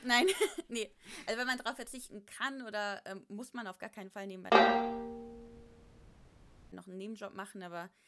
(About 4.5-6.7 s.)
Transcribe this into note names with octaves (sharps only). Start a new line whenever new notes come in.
A#3 G4